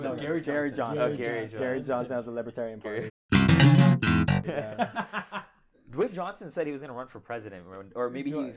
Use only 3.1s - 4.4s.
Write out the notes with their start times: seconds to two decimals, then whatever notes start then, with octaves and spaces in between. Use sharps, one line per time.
3.32 C2 F#2
3.48 F1 F2 D#3 E3
3.63 C3 D#3 E3 D4
3.77 C3 F3 F#3 A#3
4.02 E2 G#2
4.27 F#1